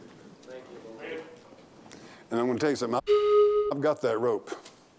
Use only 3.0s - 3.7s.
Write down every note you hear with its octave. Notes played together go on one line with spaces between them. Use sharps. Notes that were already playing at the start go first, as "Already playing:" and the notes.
G#4